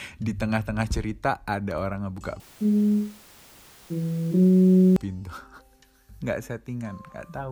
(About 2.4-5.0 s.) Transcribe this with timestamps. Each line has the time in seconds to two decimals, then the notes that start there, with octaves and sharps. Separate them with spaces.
2.61 G#3
3.90 E3
4.34 F#3